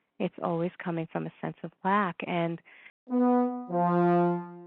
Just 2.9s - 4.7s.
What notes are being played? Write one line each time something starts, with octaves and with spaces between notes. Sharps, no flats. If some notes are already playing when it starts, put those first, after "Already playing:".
B3
F3